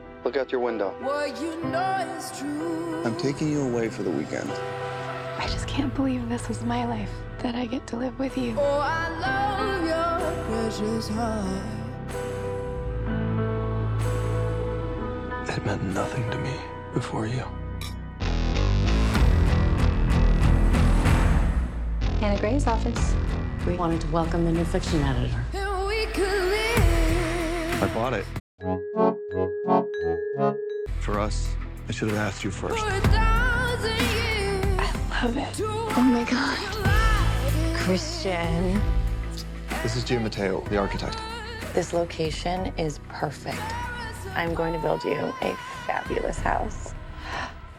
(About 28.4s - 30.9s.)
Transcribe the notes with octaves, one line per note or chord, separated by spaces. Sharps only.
F#2 G#4
C#3 F#3 A3
F#2 G#4
C#3 F#3 A3
G#4
E2 A4
C#3 G#3
G#4